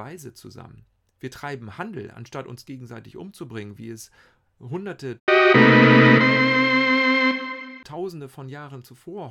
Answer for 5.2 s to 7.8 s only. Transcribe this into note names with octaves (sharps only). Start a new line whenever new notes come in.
F#4 G4 D#5
C3 A3 A#3 D#4 B4
C4 C6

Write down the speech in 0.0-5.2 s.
Weise zusammen. Wir treiben Handel, anstatt uns gegenseitig umzubringen, wie es hunderte,